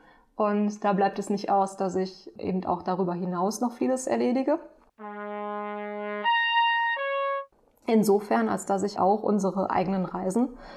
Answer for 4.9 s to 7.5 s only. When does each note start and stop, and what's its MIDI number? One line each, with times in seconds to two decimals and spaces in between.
5.01 6.21 56
6.25 6.96 82
6.96 7.41 73